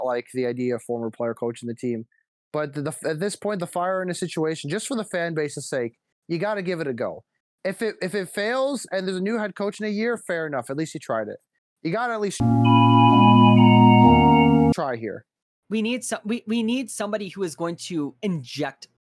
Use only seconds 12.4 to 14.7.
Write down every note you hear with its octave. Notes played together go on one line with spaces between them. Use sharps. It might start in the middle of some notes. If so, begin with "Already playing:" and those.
Already playing: A#2 A#3 C#4
G#5 B5
A#2 G#3 B3
F#5 A#5
E2 D#3 A#3 C#4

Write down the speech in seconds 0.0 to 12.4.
like the idea of former player coaching the team, but the, the, at this point, the fire in a situation just for the fan base's sake, you got to give it a go. If it if it fails and there's a new head coach in a year, fair enough. At least you tried it. You got to at least